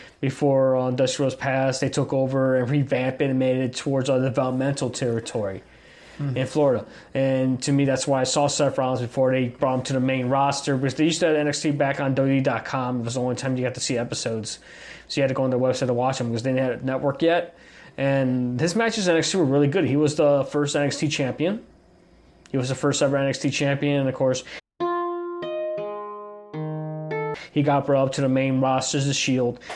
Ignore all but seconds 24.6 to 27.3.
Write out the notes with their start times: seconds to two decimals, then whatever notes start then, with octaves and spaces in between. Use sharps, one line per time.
24.80 F4
25.42 D#5
25.78 G#3
26.54 D#3
27.11 A4